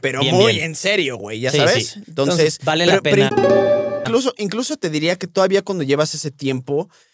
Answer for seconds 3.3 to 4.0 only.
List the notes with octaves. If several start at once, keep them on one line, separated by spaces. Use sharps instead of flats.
G#4
G4
C#5
D5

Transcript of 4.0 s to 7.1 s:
incluso, incluso te diría que todavía cuando llevas ese tiempo,